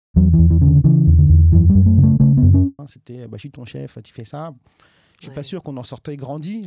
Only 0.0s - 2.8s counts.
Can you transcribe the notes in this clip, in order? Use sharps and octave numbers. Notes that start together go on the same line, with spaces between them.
E2 F#3
E3
E2
E3
C#3
D3
C#3 E3
E2
D3
E2
F#2 E3
G3
F#2
A3
C#3
A3
C#3 A3
B3
F#2
C#4